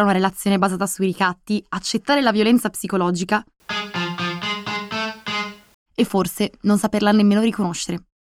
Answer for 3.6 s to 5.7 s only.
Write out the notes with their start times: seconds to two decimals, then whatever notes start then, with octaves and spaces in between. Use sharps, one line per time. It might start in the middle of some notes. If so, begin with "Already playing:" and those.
3.70 G#3
3.95 F3
4.19 F3
4.43 G#3
4.67 G#3
4.92 A3
5.28 G#3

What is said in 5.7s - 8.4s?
e forse non saperla nemmeno riconoscere.